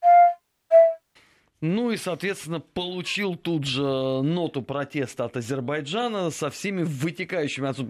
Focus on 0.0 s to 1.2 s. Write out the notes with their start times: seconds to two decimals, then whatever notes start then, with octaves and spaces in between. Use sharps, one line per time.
0.03 F5
0.71 E5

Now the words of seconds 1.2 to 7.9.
Ну и, соответственно, получил тут же ноту протеста от Азербайджана со всеми вытекающими отсюда.